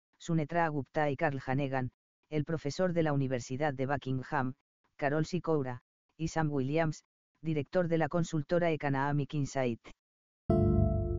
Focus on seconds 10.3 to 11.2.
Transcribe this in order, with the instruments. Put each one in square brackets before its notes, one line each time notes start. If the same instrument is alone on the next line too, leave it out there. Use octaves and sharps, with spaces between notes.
[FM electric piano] G#1 D2 G2 A3 F4 E5